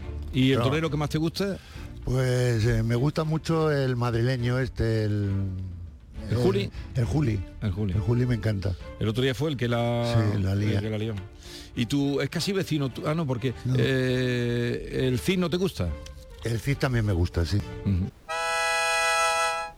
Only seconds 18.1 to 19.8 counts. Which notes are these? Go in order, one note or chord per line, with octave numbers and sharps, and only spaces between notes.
B4 E5 G#5